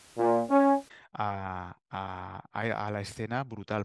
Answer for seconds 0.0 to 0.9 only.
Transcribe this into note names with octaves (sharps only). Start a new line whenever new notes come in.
A#2
C#4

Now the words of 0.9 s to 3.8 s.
a, a- a- la escena brutal.